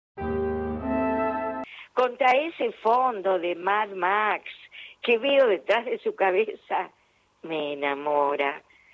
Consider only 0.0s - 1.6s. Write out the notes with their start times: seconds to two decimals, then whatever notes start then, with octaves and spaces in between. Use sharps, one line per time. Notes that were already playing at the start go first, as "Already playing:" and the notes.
0.18 D#2 G#2 G4
0.83 C4 A4 E5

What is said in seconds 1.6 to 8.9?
Contra ese fondo de Mad Max que veo detrás de su cabeza, me enamora.